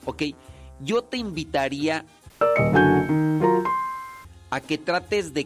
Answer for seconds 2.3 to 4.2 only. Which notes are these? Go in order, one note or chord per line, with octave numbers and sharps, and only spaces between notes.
A#4 D5 E6
D#1 D#5 C#7
F#1 D3 F#4 G#5 G6
D#3
F#3 F4 A#4 A#5
C6